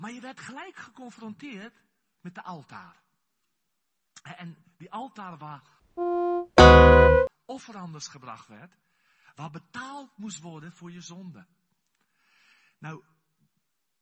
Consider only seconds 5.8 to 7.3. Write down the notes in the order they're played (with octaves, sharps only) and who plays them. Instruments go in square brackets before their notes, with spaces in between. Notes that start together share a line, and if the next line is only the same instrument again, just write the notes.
[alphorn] F4
[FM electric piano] D2 D#3 B3 [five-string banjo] G#3 F#4 [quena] B4 [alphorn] C5